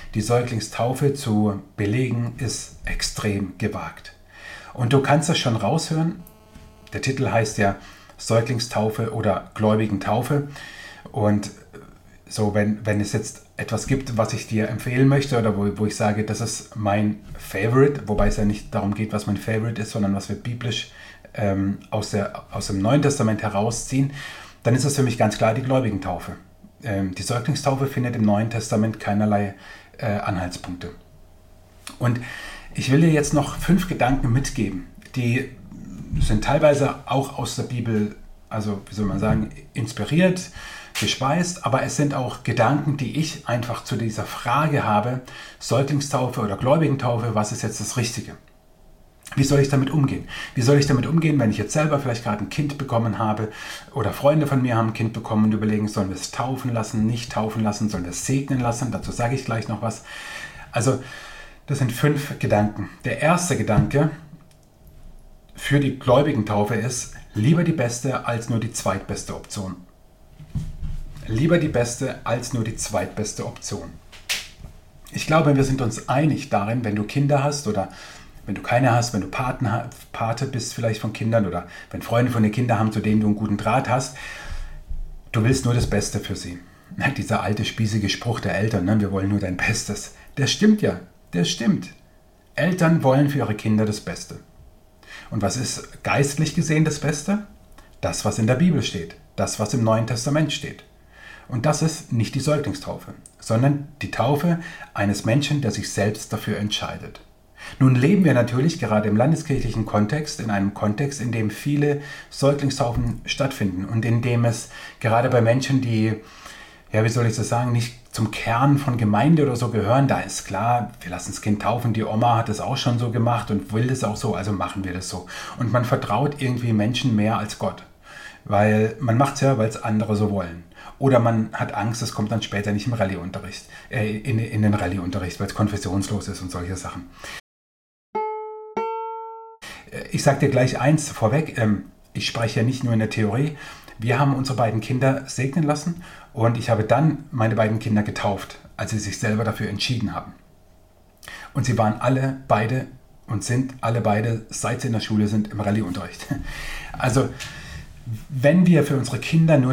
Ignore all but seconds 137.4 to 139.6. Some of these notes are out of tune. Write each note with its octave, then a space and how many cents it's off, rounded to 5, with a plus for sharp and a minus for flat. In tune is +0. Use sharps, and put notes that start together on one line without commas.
A4 -30
A4 +40